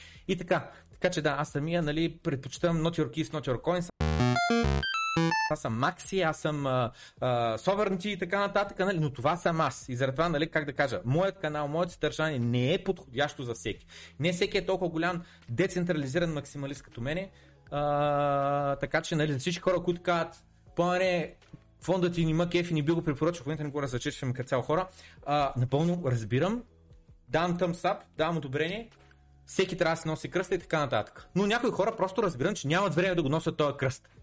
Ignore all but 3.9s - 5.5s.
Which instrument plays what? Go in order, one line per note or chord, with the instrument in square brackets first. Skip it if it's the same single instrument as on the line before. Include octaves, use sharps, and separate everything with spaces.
[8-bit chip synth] D#2
B2
F5
A#3
C#2
G6
E6
E3
A5